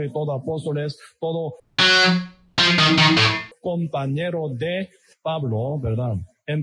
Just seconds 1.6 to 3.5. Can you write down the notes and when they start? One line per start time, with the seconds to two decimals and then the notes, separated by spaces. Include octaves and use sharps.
1.80 F#3
2.59 F3
2.79 D#3
2.98 D#3
3.17 A2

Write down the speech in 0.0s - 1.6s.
y todo apóstoles, todo